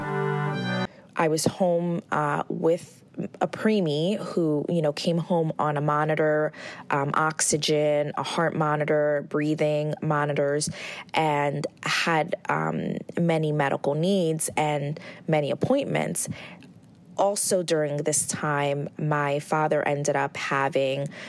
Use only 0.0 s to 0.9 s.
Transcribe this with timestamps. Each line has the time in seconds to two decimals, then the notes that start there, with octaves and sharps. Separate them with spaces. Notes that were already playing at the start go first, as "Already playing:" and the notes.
Already playing: D3 G3 D4
0.48 B2 F#3 B3 D4 G5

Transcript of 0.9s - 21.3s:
I was home uh, with a preemie who, you know, came home on a monitor, um, oxygen, a heart monitor, breathing monitors, and had um, many medical needs and many appointments also during this time, my father ended up having